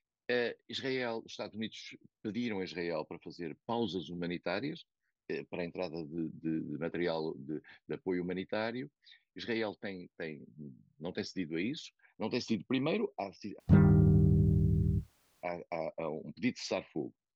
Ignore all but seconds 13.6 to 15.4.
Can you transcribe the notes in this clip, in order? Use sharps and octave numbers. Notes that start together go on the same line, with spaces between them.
D1 G2 D#3 G3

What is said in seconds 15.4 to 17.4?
há, há um pedido de cessar-fogo.